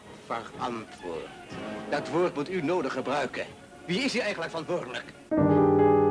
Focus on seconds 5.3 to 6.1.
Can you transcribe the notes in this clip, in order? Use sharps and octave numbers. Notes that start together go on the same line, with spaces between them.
D#4
G2 D#3 G3 D4
G#4
G4
G#4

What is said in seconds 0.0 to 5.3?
verantwoord. Dat woord moet u nodig gebruiken. Wie is hier eigenlijk verantwoordelijk?